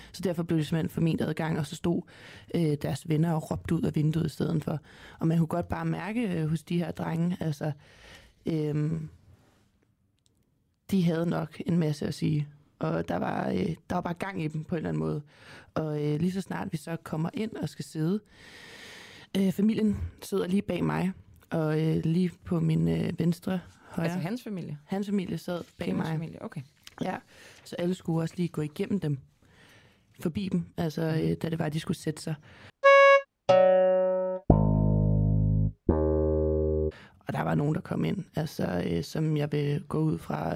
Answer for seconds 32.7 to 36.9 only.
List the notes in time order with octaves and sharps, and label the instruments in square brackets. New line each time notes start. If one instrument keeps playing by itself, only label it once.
[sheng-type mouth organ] C#5
[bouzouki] F#3
[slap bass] G#1
D#2